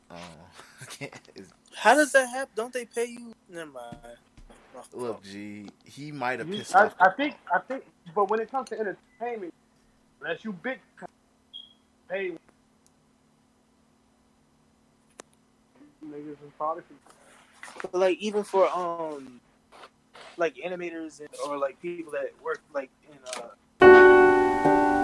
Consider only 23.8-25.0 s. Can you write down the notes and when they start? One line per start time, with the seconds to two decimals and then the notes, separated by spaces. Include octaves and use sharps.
23.81 B3 D4 F#4 G4
24.65 B3 D4 G4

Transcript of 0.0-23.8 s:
Um, I can't. How does that happen? Don't they pay you? Never mind. look, G, he might have pissed I, off. I think, I think, but when it comes to entertainment, unless you big pay niggas is probably But like even for um, like animators and, or like people that work like in uh,